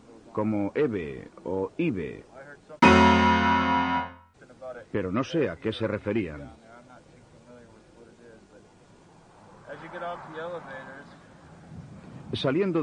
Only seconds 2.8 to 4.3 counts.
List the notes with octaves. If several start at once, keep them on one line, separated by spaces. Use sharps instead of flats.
F2 F#3 A3 A#5 D#7